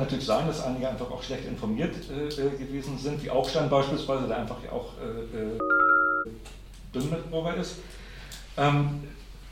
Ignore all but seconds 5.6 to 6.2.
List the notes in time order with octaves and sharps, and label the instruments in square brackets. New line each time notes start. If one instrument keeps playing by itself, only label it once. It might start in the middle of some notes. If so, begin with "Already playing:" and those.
Already playing: [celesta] D#4 F#4 A#4 C#5 D#6
F6
E6
F6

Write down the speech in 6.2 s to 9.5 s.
dünn mit Ober ist. Ähm,